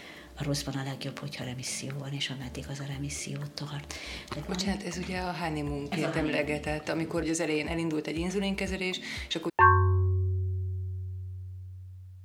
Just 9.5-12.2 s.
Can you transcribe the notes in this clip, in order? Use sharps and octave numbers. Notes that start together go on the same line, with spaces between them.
F#2 C6 C#6 G6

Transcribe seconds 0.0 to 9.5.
a rosszban a legjobb, hogyha remisszió van, és ameddig az a remisszió tart. Tehát Bocsánat, ez ugye a honeymoon-ként emlegetett, amikor az elején elindult egy inzulinkezelés, és akkor